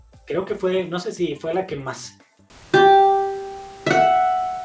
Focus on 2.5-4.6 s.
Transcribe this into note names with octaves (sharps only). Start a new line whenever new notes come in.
G4
E5 F#5